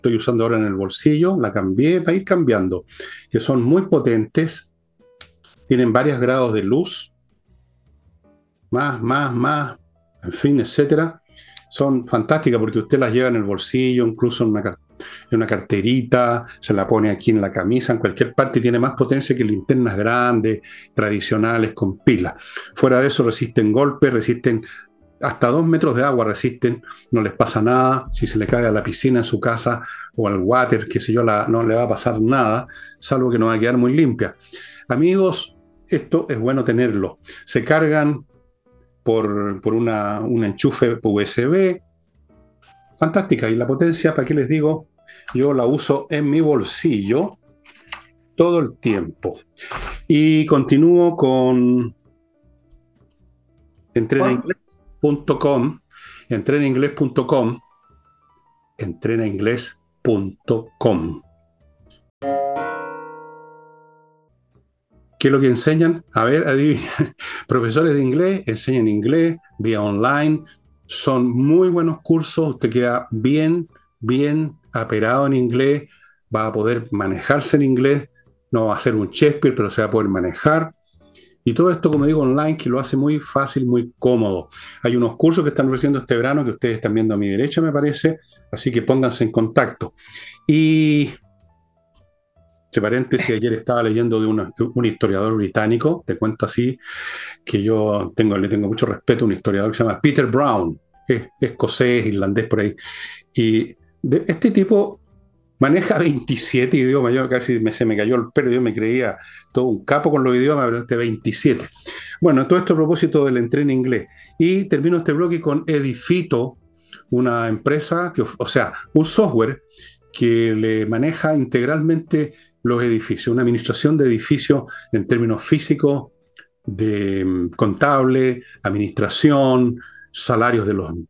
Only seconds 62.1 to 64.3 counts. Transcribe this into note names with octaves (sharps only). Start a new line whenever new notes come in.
C#3 G#4 F5
D#3 B4 E5 A#5 F6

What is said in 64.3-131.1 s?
¿Qué es lo que enseñan? A ver, profesores de inglés enseñan inglés vía online, son muy buenos cursos, usted queda bien, bien aperado en inglés, va a poder manejarse en inglés, no va a ser un Shakespeare, pero se va a poder manejar. Y todo esto, como digo, online, que lo hace muy fácil, muy cómodo. Hay unos cursos que están ofreciendo este verano que ustedes están viendo a mi derecha, me parece, así que pónganse en contacto. Y, entre paréntesis, ayer estaba leyendo de un historiador británico, te cuento así, que yo tengo, le tengo mucho respeto a un historiador que se llama Peter Brown, es escocés, irlandés por ahí. Y de, este tipo maneja 27 idiomas, yo casi me, se me cayó el pelo, yo me creía todo un capo con los idiomas, pero este 27. Bueno, todo esto a propósito del entreno inglés. Y termino este bloque con Edifito, una empresa, que, o sea, un software que le maneja integralmente los edificios, una administración de edificios en términos físicos, de mm, contable, administración, salarios de los